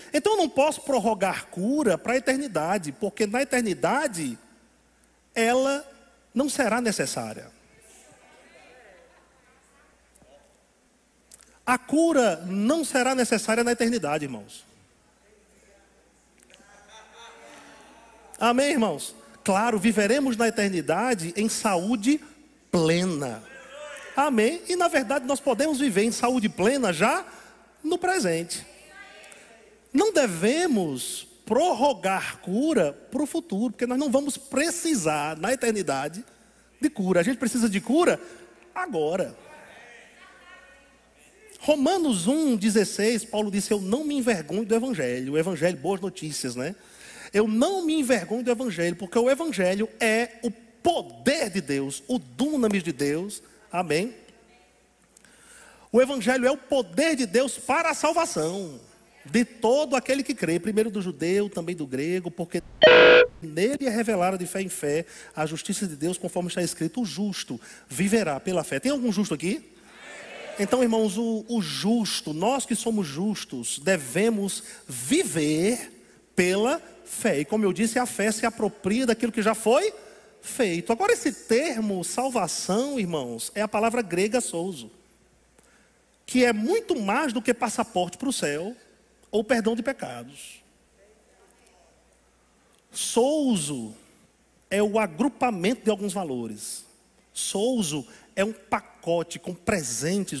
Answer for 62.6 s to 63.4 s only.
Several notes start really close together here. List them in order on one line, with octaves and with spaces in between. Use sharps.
D#5 B4 A4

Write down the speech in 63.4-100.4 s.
nele é revelada de fé em fé a justiça de Deus, conforme está escrito: o justo viverá pela fé. Tem algum justo aqui? Então, irmãos, o, o justo, nós que somos justos, devemos viver pela fé. E como eu disse, a fé se apropria daquilo que já foi feito. Agora, esse termo salvação, irmãos, é a palavra grega souzo, que é muito mais do que passaporte para o céu ou perdão de pecados. Souzo é o agrupamento de alguns valores. Souzo é um pacote com presentes